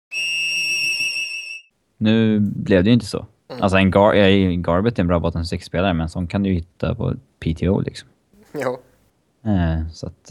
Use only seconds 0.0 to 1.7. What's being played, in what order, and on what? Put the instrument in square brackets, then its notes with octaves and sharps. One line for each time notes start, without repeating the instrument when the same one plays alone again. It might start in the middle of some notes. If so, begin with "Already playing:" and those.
[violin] E7 F7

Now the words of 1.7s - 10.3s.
Nu blev det ju inte så. Alltså en Gar eh, Garbett är en bra bottom six-spelare men sån kan du ju hitta på PTO liksom. jo. Eh, så att...